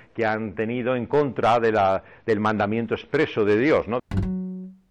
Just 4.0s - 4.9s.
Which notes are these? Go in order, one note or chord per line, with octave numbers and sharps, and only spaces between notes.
G2
F3
F#3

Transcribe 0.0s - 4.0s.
que han tenido en contra de la, del mandamiento expreso de Dios, ¿no?